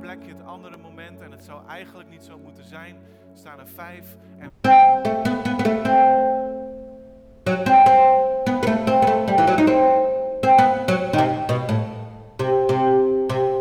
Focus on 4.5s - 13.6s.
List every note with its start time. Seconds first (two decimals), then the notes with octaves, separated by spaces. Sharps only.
4.64 C4
5.05 A3
5.25 B3
5.45 B3
5.59 B3
5.65 A3
5.85 C4
7.46 F#3
7.66 C4
7.86 C4
8.46 B3
8.63 B3
8.67 A3
8.87 C4
9.02 B3
9.07 A3
9.28 G3
9.38 E3
9.47 F#3
9.58 D#4
9.67 C4
10.43 C4
10.58 B3
10.88 F#3
11.13 D#3
11.18 C3
11.49 B2
11.69 A2
12.39 C3
12.69 C3
13.29 C3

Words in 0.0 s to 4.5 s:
plekje, het andere moment, en het zou eigenlijk niet zo moeten zijn, staan er vijf en